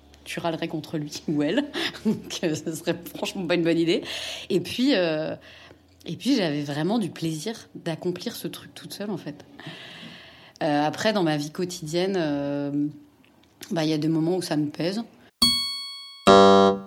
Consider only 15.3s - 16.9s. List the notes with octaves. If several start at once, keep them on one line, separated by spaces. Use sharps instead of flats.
C#6
G2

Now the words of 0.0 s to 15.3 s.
tu râlerais contre lui ou elle. Donc, euh, ce serait franchement pas une bonne idée. Et puis, euh, et puis j'avais vraiment du plaisir d'accomplir ce truc toute seule, en fait. Euh, après, dans ma vie quotidienne, euh, bah, il y a des moments où ça me pèse.